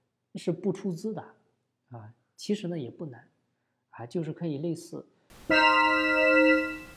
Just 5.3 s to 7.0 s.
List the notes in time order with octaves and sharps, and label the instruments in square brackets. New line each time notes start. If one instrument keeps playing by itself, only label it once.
[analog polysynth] D#4 C5 F6 B6 E7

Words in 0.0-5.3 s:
是不出资的，啊，其实呢也不难，啊，就是可以类似，